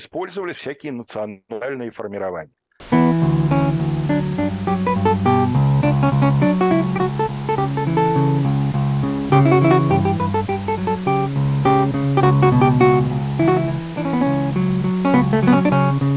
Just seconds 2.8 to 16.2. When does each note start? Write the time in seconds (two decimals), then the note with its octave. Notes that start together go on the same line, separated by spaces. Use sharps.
2.92 E3 B3
3.22 D2
3.51 E3 C#4
3.80 D2
4.09 F#3 D4
4.38 G2 D4
4.67 F#3 G4
4.87 B4
4.96 G2
5.05 A4
5.25 B2 G4
5.55 C#2
5.83 C#2 D4
6.03 C#4
6.12 C#2
6.22 C#4
6.41 F#3 D4
6.61 F#4
6.70 C#2 E4
6.96 G4
7.00 C#2 F#4
7.19 A4
7.29 C#2
7.49 A4
7.58 C#3 G4
7.77 A4
7.87 E3
7.97 A4
8.16 C#3
8.45 C#2
8.74 C#2
9.03 C#3
9.32 C#3 G4
9.45 E4
9.52 F#4
9.61 E3 E4
9.71 F#4
9.90 G2 G4
10.05 G4
10.20 G2 B4
10.34 A4
10.48 G2 G4
10.68 A4
10.78 F#3
10.87 A4
11.06 C#3 G4
11.36 C#2
11.65 C#3 G4
11.94 C#3
12.17 G4
12.23 C#2 F#4
12.43 F#4
12.52 B2
12.61 G4
12.81 C#2 F#4
13.10 C#2
13.39 E3 E4
13.48 F#4
13.57 E4
13.68 E3
13.97 E3 D4
14.05 C#4
14.13 B3
14.21 C#4
14.26 C#2
14.56 F#3
14.84 F#3
15.05 C#4
15.14 C#2 B3
15.33 A3
15.43 F#3 B3
15.53 C#4
15.65 D4
15.72 C#3 C#4
16.01 C#3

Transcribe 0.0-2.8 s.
использовали всякие национальные формирования.